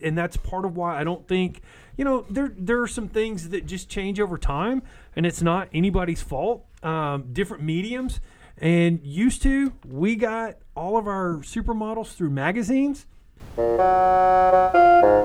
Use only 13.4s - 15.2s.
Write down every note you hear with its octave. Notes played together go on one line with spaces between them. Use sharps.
A#2
F#3
F#3
F4
G#2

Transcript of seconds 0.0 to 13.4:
And that's part of why I don't think, you know, there there are some things that just change over time. And it's not anybody's fault. Um, different mediums. And used to, we got all of our supermodels through magazines.